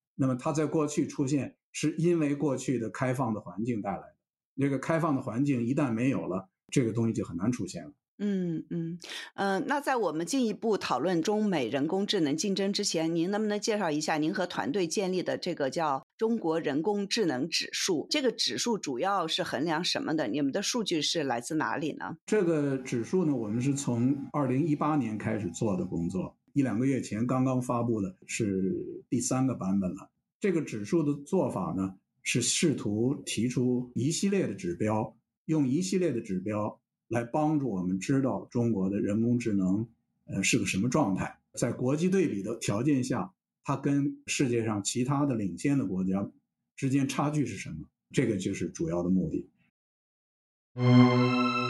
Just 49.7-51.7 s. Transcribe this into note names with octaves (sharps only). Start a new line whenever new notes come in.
B2 C6
E6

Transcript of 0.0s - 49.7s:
那么它在过去出现，是因为过去的开放的环境带来的。那个开放的环境一旦没有了，这个东西就很难出现了。嗯嗯嗯，那在我们进一步讨论中美人工智能竞争之前，您能不能介绍一下您和团队建立的这个叫中国人工智能指数？这个指数主要是衡量什么的？你们的数据是来自哪里呢？这个指数呢，我们是从二零一八年开始做的工作，一两个月前刚刚发布的是第三个版本了。这个指数的做法呢，是试图提出一系列的指标，用一系列的指标。来帮助我们知道中国的人工智能，呃，是个什么状态？在国际对比的条件下，它跟世界上其他的领先的国家之间差距是什么？这个就是主要的目的。